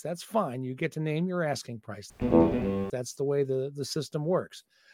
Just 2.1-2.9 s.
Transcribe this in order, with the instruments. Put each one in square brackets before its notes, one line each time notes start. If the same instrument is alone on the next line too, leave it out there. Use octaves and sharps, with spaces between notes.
[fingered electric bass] B2
[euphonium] E2 [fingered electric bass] A2
[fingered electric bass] G2
B2
G2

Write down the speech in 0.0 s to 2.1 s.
That's fine. You get to name your asking price.